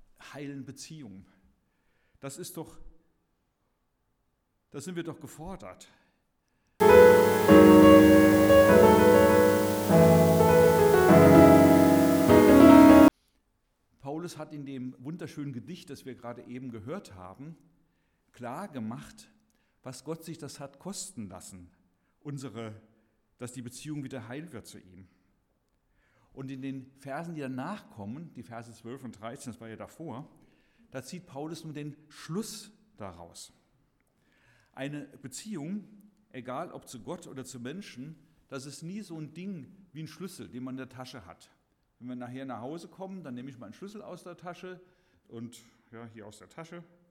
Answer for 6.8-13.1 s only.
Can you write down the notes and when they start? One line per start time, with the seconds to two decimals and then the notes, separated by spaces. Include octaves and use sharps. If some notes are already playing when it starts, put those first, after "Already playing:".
Already playing: G#2 F#3 A3 G#4 A4
6.89 B4
7.48 G#2 D#3 F#3 C#5
7.66 C#5
7.83 C#5
7.99 C#5
8.16 C#5
8.32 C#5
8.49 C#5
8.68 G#2 F#3 A3 B4
8.83 A4
8.99 B4
9.14 C#5
9.29 B4
9.89 F#2 E3 A3
10.40 A4
10.49 B4
10.64 A4
10.79 G#4
10.94 F#4
11.08 F#2 C#3 E3 G#3 E4
11.22 D#4
11.35 E4
12.28 B2 G#3 D#4
12.48 C#4
12.60 E4
12.69 D#4
12.89 C#4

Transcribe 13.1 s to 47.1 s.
Paulus hat in dem wunderschönen Gedicht, das wir gerade eben gehört haben, klar gemacht, was Gott sich das hat kosten lassen, unsere, dass die Beziehung wieder heil wird zu ihm. Und in den Versen, die danach kommen, die Verse 12 und 13, das war ja davor, da zieht Paulus nun den Schluss daraus. Eine Beziehung, egal ob zu Gott oder zu Menschen, das ist nie so ein Ding wie ein Schlüssel, den man in der Tasche hat. Wenn wir nachher nach Hause kommen, dann nehme ich meinen Schlüssel aus der Tasche und ja, hier aus der Tasche.